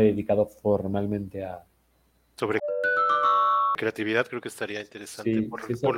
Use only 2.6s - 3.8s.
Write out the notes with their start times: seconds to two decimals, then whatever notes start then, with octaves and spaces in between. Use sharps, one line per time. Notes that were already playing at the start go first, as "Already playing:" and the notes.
Already playing: D5
2.68 B4
2.84 F#6
2.97 E6
3.09 D5 D6
3.23 C#6 E6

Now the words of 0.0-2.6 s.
dedicado formalmente a... Sobre